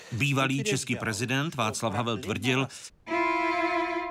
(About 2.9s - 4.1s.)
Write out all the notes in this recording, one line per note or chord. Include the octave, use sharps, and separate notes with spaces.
E4 F4